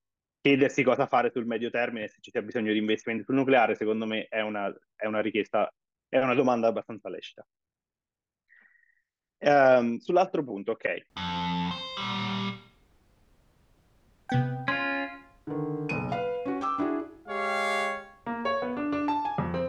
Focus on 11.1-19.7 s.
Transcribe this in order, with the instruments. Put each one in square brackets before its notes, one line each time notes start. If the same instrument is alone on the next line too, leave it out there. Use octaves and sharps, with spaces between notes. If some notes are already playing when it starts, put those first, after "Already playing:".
[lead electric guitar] F2
C5
A#2 G3
[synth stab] C3 B3 G5
[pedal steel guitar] C#4 F4 [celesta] C6
[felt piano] D3 D#3
F#1 B1 D#7
B4 F5
C#4 F#4
G5 D6 E6
D4 E4 F#4 G#4
[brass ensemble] G#3 G4 C#5 F5
[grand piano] A#3
C#5
B3
D4
D4
A5
G#5
F2
C4